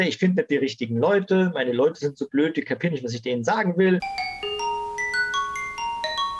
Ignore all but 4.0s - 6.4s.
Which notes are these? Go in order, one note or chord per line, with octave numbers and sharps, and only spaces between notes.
G5
F#5
G#4
A#5
B6
F#6
C#6
C7
A#5
D#5
C#6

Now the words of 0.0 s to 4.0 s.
er, ich finde nicht die richtigen Leute, meine Leute sind so blöd, die kapieren nicht, was ich denen sagen will.